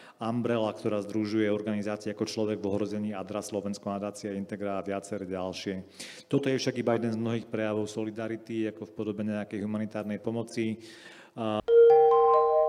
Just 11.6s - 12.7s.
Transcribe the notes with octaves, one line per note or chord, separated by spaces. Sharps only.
A#4
G5
C6
D#5